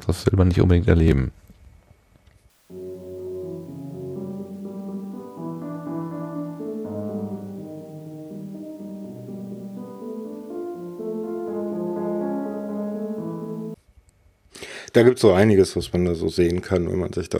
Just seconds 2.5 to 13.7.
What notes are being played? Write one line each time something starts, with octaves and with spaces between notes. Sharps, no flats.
F#2
F#2
F#2
E3
C#3
F#2
G3
G3
G3
G3
B3
E3
D4
E3
D4
D4
A3
G#2
G3
G3
D#3
D#3
D#3
G3
D#4
G3
B2
G3
G3
B3
A3
D4
F4
F3
A3
F4
G#3
F3
G#3
C#4
G#3
G#3
A3
E3
A3